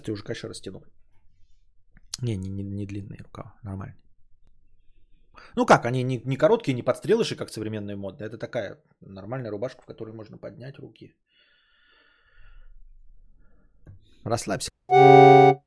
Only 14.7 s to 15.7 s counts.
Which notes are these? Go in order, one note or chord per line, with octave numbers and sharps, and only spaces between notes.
C#3 G4 F#5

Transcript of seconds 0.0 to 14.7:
ты уже, конечно, растянул. Не, не, не, не длинные рукава, нормально. Ну как, они не, не короткие, не подстрелыши, как современные модные. Это такая нормальная рубашка, в которой можно поднять руки. Расслабься,